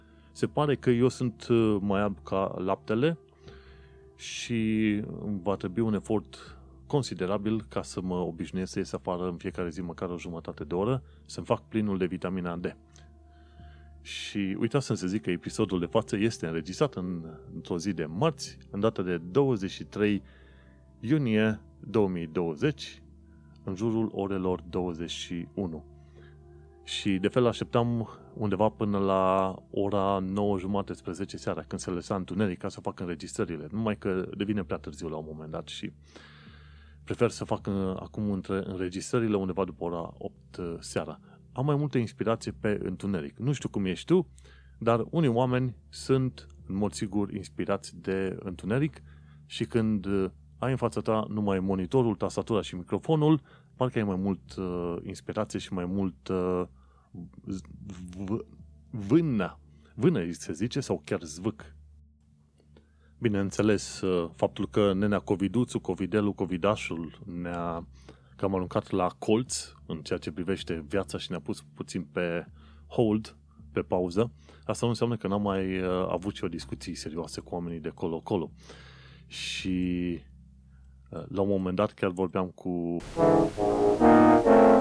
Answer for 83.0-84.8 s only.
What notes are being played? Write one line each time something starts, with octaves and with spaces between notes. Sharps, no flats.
G#2 D3 E3
A#1 G#2
A#2 A#3 B3 D#4
A3 C4 C#4 F4 A#4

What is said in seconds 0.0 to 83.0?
Se pare că eu sunt uh, mai ab ca laptele și va trebui un efort considerabil ca să mă obișnuiesc să ies afară în fiecare zi măcar o jumătate de oră să-mi fac plinul de vitamina D. Și uita să se zic că episodul de față este înregistrat în, într-o zi de marți, în data de 23 iunie 2020, în jurul orelor 21. Și de fel așteptam undeva până la ora 9 jumate spre 10 seara, când se lăsa întuneric ca să fac înregistrările. Numai că devine prea târziu la un moment dat și prefer să fac acum între înregistrările undeva după ora 8 uh, seara. Am mai multă inspirație pe întuneric. Nu știu cum ești tu, dar unii oameni sunt, în mod sigur, inspirați de întuneric și când uh, ai în fața ta numai monitorul, tastatura și microfonul, parcă ai mai mult uh, inspirație și mai mult uh, vână, vână se zice, sau chiar zvâc. Bineînțeles, uh, faptul că nenea Coviduțul, Covidelul, Covidașul ne-a cam aruncat la colț în ceea ce privește viața și ne-a pus puțin pe hold, pe pauză, asta nu înseamnă că n-am mai uh, avut și o discuții serioase cu oamenii de colo-colo. Și uh, la un moment dat chiar vorbeam cu